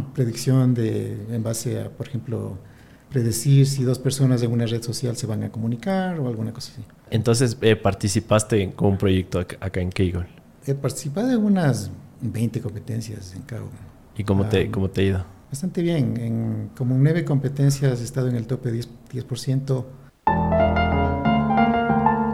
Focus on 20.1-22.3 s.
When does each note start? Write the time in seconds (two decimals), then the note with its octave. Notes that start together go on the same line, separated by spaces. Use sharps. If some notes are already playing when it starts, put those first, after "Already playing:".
20.27 E1 A5
20.52 E5
20.60 E1 F5
20.76 F5
20.92 C#3 F5
21.25 D2 F5
21.50 G5
21.57 A#3 F5
21.74 F5
21.89 D2 G5
22.06 A5